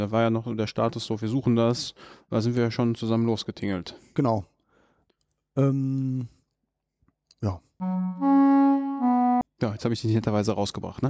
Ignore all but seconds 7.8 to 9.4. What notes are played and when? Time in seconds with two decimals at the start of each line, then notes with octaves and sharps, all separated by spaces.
7.81 F#3
8.20 C#4
9.00 B3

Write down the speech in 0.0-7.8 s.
Da war ja noch der Status so, wir suchen das. Da sind wir ja schon zusammen losgetingelt. Genau. Ähm, ja.